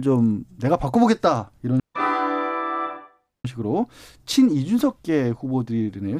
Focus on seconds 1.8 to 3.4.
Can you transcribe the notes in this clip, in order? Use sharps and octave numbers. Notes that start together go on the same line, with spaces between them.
B3 D4 E4 G4 D5 D6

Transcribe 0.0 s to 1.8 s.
좀 내가 바꿔보겠다 이런